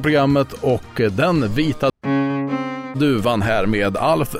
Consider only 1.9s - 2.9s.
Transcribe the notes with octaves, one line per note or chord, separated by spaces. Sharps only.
C#3
C4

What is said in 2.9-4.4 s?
duvan här med Alf